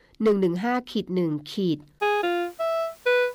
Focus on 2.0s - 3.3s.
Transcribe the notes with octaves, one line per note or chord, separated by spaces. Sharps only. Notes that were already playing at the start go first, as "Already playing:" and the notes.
G#4
F4
E5
B4